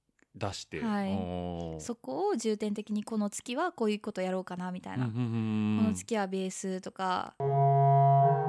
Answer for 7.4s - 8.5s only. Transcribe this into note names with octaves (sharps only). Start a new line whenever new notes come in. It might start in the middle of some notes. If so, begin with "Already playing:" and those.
Already playing: C#3
D#3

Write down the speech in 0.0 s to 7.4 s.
出して、はい。そこを重点的にこの月はこういうことやろうかなみたいな、うんうんうんこの月はベースとか。